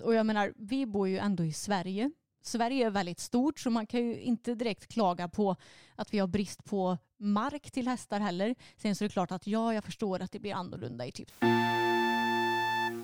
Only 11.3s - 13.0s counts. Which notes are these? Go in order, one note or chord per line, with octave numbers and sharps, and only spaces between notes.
A#2 A5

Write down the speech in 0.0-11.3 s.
Och jag menar, vi bor ju ändå i Sverige. Sverige är väldigt stort så man kan ju inte direkt klaga på att vi har brist på mark till hästar heller. Sen så är det klart att ja, jag förstår att det blir annorlunda i typ